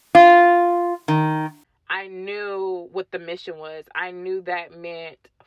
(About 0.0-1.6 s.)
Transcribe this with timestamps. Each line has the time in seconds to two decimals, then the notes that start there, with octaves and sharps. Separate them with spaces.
0.15 F4
1.08 D#3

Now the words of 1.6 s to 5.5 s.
I knew what the mission was. I knew that meant